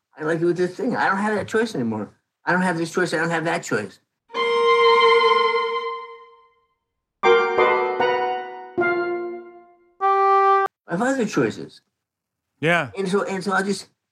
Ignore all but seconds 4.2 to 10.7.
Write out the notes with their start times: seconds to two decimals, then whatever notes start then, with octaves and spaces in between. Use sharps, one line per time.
4.34 A#4 C6
7.23 F#4 A#4 G5 A#5 C6 D6
7.58 F#4 A4 B4 D#5 C6 D6
8.00 B4 F#5 A#5
8.78 F4 F5
10.02 G4